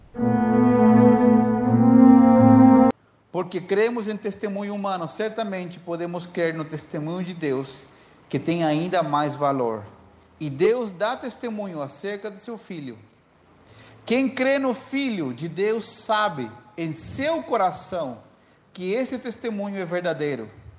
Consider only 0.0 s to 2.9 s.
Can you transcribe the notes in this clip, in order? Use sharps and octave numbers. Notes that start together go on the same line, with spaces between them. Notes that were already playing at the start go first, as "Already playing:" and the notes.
A#2 A3 B3
A#2
A#2 A#3 C4
A2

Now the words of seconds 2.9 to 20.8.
Porque cremos em testemunho humano, certamente podemos crer no testemunho de Deus, que tem ainda mais valor. E Deus dá testemunho acerca do seu filho. Quem crê no filho de Deus sabe em seu coração que esse testemunho é verdadeiro.